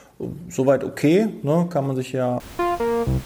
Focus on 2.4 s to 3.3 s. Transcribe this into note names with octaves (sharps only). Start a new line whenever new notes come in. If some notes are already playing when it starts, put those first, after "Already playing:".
F4
A#3
C2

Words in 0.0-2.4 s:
soweit okay, ne, kann man sich ja